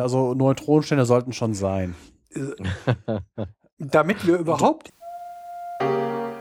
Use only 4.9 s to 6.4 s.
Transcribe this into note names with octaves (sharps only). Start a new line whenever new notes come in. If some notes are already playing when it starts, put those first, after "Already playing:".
F5
C#3 A#3 G4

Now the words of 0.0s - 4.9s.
also Neutronensterne sollten schon sein. Damit wir überhaupt